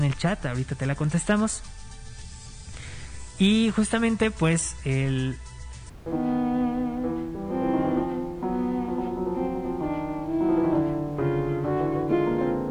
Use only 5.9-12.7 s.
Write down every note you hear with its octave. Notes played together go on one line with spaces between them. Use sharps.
E3
D#3 B3
E3
G3
F3 C4
E3
D#3
E3
F3
F#3 B3
F3
F#3
F3
F#3
F3
F#3 C4
F3
F#3
F3
D#3 D4
E4
F#3
F3
E3
D#3
D3
C#3 F4
D3 F#4
E3
E3
G#3 F4
A#3
C4